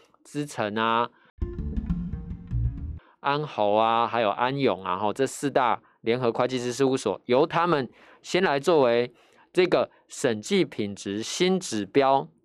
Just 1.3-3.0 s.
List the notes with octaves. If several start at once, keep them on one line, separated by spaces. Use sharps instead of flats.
F4
D2
B3
F3
D#3
C4
A#1
C#3
D#2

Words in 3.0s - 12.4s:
安侯啊，还有安永啊，哈，这四大联合会计师事务所，由他们先来作为这个审计品质新指标